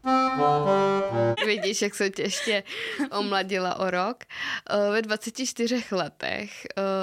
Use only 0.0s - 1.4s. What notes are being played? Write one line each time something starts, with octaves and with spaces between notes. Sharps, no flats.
C4
D3
G3
A#2